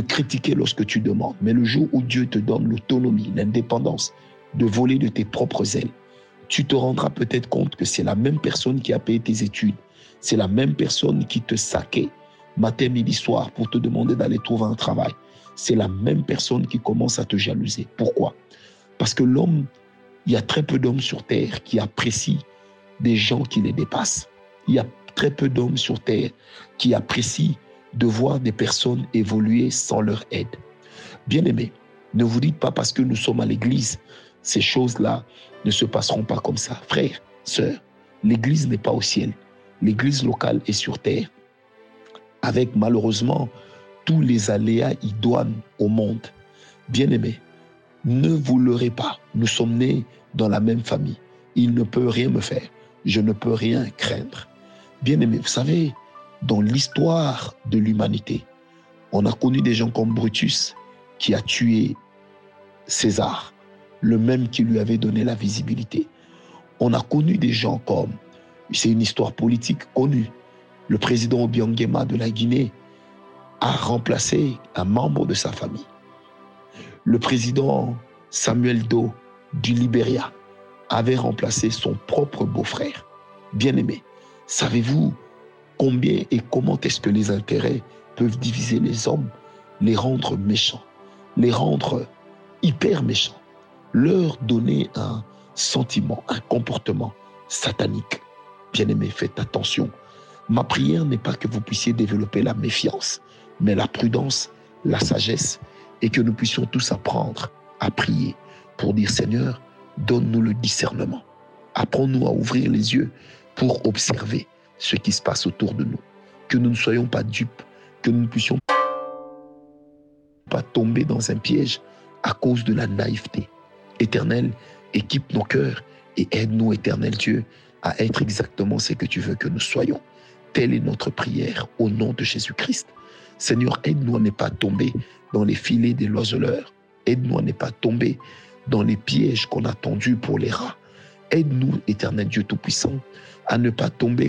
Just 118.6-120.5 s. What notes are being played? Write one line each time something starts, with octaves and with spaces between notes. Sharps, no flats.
D3 C#4 D4 C5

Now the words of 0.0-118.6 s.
critiquer lorsque tu demandes. Mais le jour où Dieu te donne l'autonomie, l'indépendance de voler de tes propres ailes, tu te rendras peut-être compte que c'est la même personne qui a payé tes études. C'est la même personne qui te saquait matin, midi, soir pour te demander d'aller trouver un travail. C'est la même personne qui commence à te jalouser. Pourquoi? Parce que l'homme, il y a très peu d'hommes sur terre qui apprécient des gens qui les dépassent. Il y a très peu d'hommes sur terre qui apprécient de voir des personnes évoluer sans leur aide. Bien aimé, ne vous dites pas parce que nous sommes à l'église, ces choses-là ne se passeront pas comme ça. Frère, sœur, l'église n'est pas au ciel. L'église locale est sur terre. Avec malheureusement tous les aléas idoines au monde. Bien aimé, ne vous leurrez pas. Nous sommes nés dans la même famille. Il ne peut rien me faire. Je ne peux rien craindre. Bien aimé, vous savez, dans l'histoire de l'humanité, on a connu des gens comme Brutus qui a tué César, le même qui lui avait donné la visibilité. On a connu des gens comme, c'est une histoire politique connue, le président Obiangema de la Guinée a remplacé un membre de sa famille. Le président Samuel Doe du Libéria avait remplacé son propre beau-frère. Bien-aimé, savez-vous combien et comment est-ce que les intérêts peuvent diviser les hommes, les rendre méchants, les rendre hyper méchants, leur donner un sentiment, un comportement satanique? Bien-aimé, faites attention. Ma prière n'est pas que vous puissiez développer la méfiance, mais la prudence, la sagesse, et que nous puissions tous apprendre à prier pour dire Seigneur, donne-nous le discernement. Apprends-nous à ouvrir les yeux pour observer ce qui se passe autour de nous. Que nous ne soyons pas dupes, que nous ne puissions